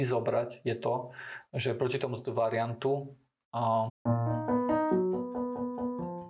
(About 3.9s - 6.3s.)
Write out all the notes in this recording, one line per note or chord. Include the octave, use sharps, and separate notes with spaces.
A#2
D#4
B3
D#4
F#3
B3
B3
B3
B3
F3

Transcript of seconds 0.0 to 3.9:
zobrať, je to, že proti tomuto variantu